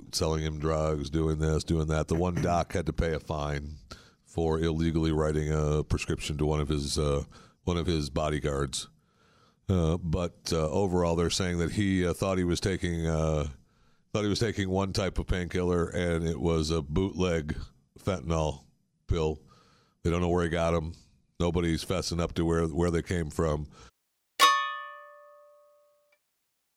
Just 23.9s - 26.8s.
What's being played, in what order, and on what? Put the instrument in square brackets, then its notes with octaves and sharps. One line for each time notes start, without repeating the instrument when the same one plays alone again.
[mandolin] D5 C#6 D#6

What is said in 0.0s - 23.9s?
selling him drugs, doing this, doing that. The one doc had to pay a fine for illegally writing a prescription to one of his uh, one of his bodyguards. Uh, but uh, overall, they're saying that he thought he was taking thought he was taking one type of painkiller, and it was a bootleg fentanyl pill. They don't know where he got them. Nobody's fessing up to where where they came from,